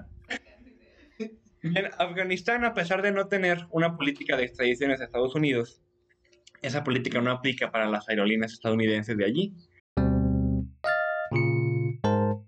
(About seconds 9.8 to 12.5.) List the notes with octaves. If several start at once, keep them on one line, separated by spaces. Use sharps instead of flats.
D2 B2 G3 C4
D#5 F5 F6 A6
A#2 C#3 F4 C#7
G#2 G#3 A#4 C5 A5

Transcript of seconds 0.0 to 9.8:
Bien, Afganistán, a pesar de no tener una política de extradiciones a Estados Unidos, esa política no aplica para las aerolíneas estadounidenses de allí.